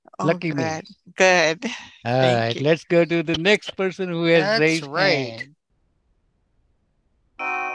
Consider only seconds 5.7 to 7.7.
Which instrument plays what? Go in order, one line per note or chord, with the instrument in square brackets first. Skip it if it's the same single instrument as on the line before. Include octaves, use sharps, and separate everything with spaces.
[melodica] C4 D#4 F#4 [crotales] E6 D7 D#7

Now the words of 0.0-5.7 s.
Oh, Lucky good. me. Good. All Thank right. You. Let's go to the next person who has That's raised right. hand.